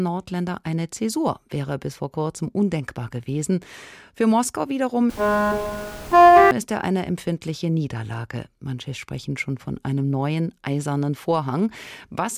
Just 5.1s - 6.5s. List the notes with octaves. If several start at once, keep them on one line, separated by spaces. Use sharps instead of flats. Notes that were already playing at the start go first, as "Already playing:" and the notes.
G#3
F4
G4